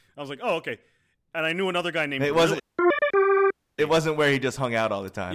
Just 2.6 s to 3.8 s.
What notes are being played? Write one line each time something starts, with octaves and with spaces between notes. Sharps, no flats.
F4
D5
D5
G4